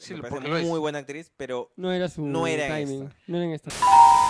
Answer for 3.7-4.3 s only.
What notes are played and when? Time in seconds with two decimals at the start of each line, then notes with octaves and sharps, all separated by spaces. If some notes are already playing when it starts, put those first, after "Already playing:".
3.82 B5
3.87 G5
3.92 A#5